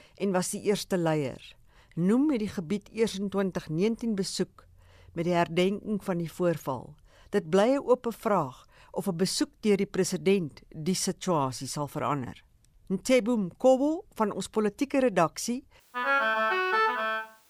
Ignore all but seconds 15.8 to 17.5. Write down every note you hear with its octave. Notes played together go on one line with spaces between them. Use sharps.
B3
C#4
A3
A3
F#4
A4
B3
A3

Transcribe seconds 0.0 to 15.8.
en was die eerste leier. Noem het die gebied eers in 2019 besoek met die herdenking van die voorval. Dit bly 'n oop vraag of 'n besoek deur die president die situasie sal verander. Ntebum Kobo van ons politieke redaksie